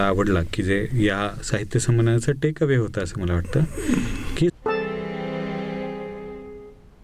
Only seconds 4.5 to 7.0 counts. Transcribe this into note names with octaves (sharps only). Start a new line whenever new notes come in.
E3 G3 C4 G#4 A4 A5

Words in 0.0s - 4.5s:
आवडला की जे या साहित्य संमेलनाचा टेक अवे होतं असं मला वाटतं की